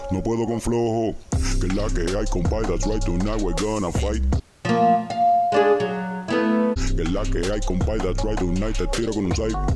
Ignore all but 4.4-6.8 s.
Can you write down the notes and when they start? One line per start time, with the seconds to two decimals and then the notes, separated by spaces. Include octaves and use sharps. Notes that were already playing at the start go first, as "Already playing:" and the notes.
4.65 F3 A#3
5.10 F5
5.52 G#3 D4 G#4
5.80 F#3
6.28 A3 B3 E4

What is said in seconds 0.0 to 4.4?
No puedo con flojo. Que la que hay, compay, that's right, tonight we're gonna fight.